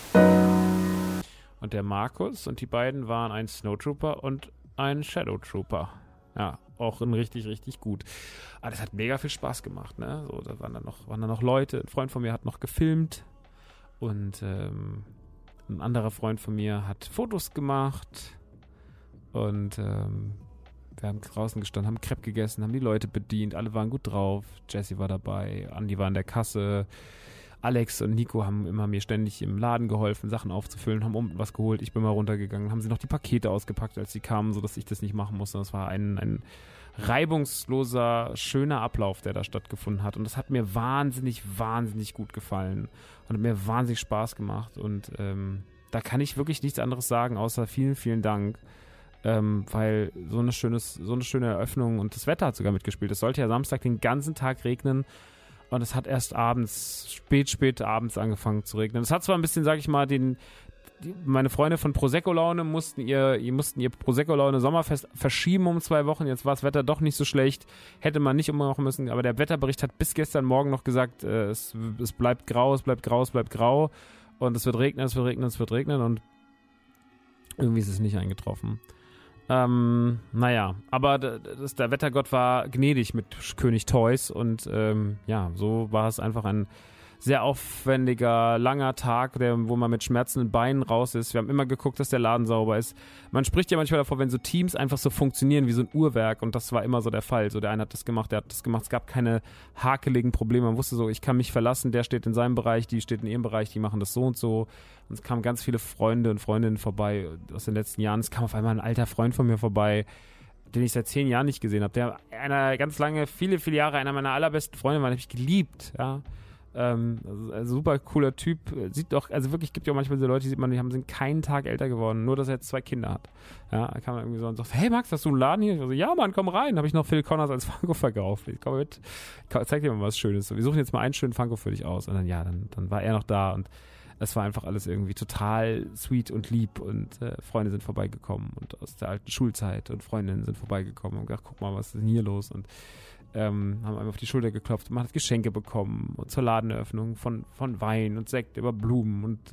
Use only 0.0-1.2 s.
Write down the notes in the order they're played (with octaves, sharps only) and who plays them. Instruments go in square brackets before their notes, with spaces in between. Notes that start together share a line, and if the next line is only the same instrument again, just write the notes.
[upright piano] F#2 F#3 D#4 B4 D#5